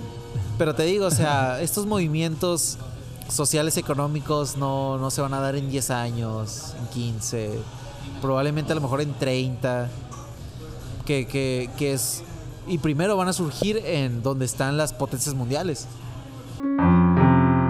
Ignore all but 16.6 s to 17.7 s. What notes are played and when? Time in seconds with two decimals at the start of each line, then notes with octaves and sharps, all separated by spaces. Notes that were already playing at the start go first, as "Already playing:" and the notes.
Already playing: C#4
16.78 F2
17.17 C3